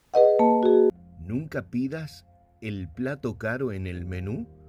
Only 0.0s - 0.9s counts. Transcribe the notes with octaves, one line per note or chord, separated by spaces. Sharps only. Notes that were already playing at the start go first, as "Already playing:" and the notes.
G#4 B4 D#5 F#5
A#3 A5
F#4 G#4